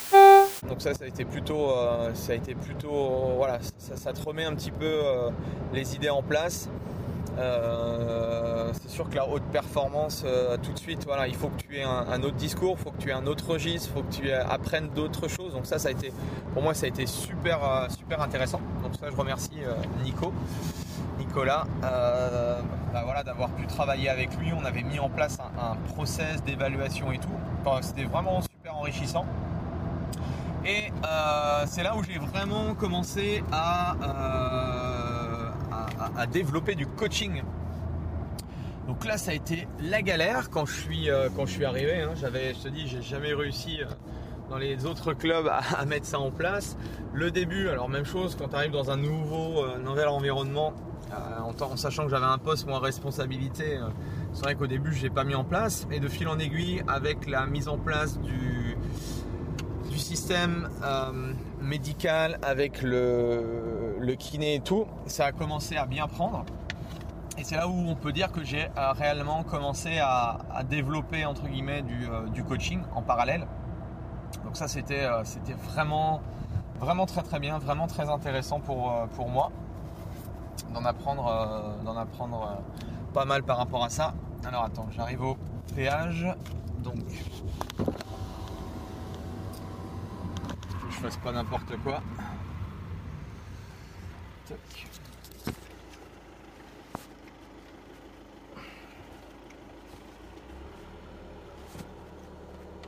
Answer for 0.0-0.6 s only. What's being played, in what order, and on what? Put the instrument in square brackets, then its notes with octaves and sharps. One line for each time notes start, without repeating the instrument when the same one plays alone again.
[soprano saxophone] G4